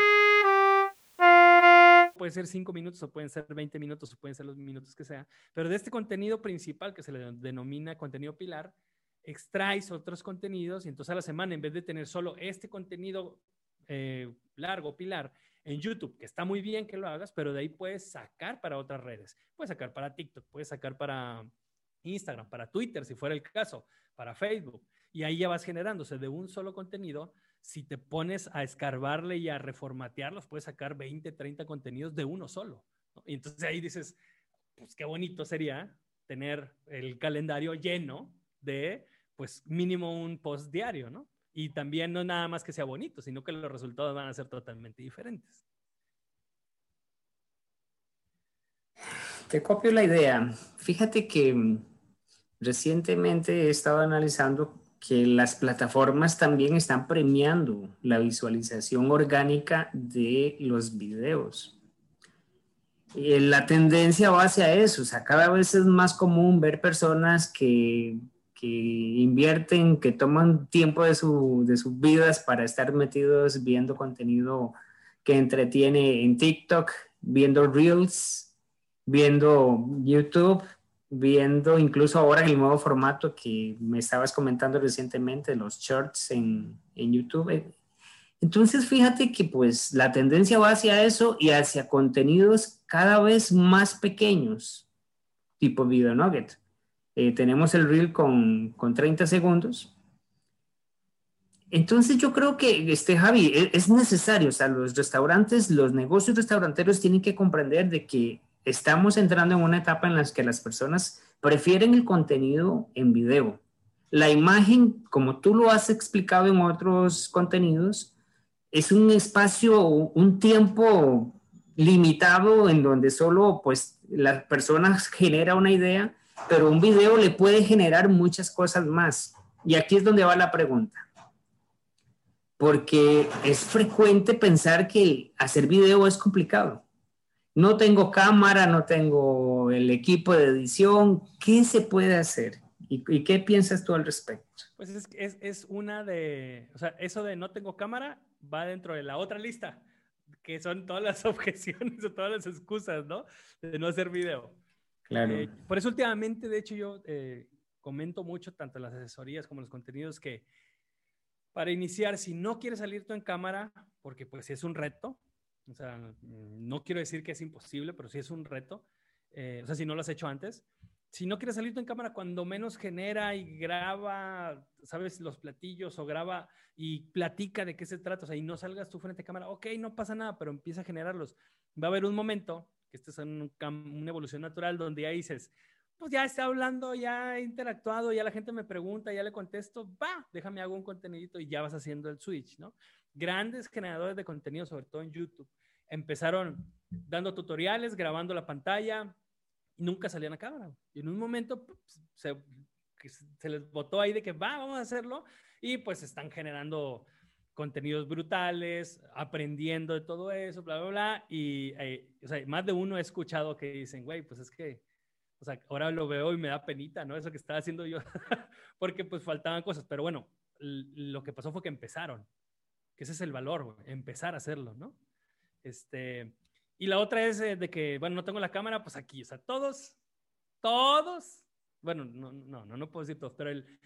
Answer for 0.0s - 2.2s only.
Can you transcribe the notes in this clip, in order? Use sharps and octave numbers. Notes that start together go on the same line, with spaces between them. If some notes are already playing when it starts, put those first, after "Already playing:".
Already playing: G#4
G4
F4
F4